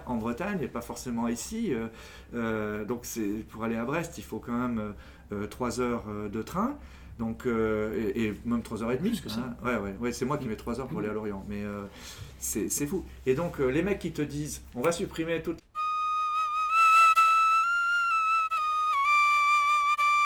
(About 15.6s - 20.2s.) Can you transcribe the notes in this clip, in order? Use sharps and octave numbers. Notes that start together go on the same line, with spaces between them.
D#6
E6
E6
F6
E6
E6
D#6
C#6
D6
D6